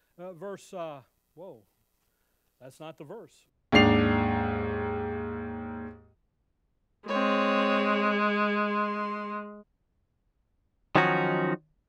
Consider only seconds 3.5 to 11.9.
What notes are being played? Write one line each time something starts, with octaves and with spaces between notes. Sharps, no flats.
D#2 G#2 D4 C7 F7
G#3 C4 C#5
C6
D#3 F3 F#3 C#4 D#4 F#4